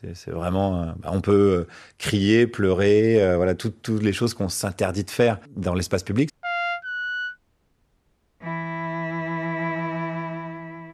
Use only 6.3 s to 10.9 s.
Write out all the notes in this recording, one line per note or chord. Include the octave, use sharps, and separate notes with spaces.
F5
F#6
E3 E4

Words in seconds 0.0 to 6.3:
C'est- vraiment, bah, on peut crier, pleurer, voilà, toutes toutes les choses qu'on s'interdit de faire dans l'espace public.